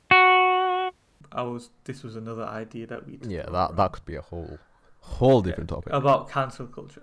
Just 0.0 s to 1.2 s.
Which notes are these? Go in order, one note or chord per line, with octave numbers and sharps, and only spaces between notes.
F#4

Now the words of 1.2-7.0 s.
I was. This was another idea that we. Yeah, that that could be a whole whole different Yeah, topic. about cancel culture.